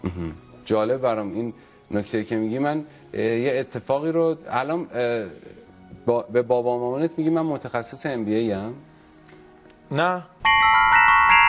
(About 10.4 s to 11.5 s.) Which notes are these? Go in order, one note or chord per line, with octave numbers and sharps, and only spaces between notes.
A5 C#6 A#6 C7 D7 F#7
A5 E6 B6
B5 F6
A#5 F#6 A#6 B6 E7
C#6
A#5 G#6 C7 D7 E7 F7